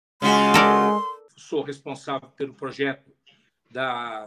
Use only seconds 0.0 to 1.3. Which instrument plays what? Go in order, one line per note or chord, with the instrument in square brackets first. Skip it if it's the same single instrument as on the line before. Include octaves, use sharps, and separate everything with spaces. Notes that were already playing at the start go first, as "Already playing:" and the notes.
[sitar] C#3 F4 F#4 [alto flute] G#3 [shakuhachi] C6
[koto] A4 A#4 D5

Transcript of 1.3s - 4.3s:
sou responsável pelo projeto da,